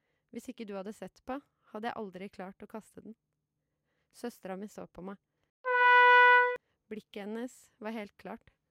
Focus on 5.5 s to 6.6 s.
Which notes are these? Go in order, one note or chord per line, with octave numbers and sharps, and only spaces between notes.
B4